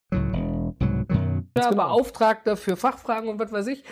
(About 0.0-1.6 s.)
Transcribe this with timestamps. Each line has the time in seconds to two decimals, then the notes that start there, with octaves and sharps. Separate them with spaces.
0.12 C#2 A2 F#3
0.33 E1
0.80 C2 G#2 B2 F#3
1.09 F#2 B2 D#3 F#3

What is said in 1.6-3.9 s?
genau. Beauftragter für Fachfragen und was weiß ich.